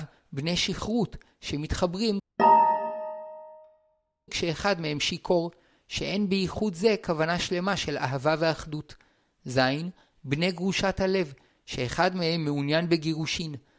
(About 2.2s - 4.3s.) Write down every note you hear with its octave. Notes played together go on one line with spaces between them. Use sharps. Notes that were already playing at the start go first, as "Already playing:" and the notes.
D#5 A5 A#5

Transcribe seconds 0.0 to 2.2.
בני שכרות, שמתחברים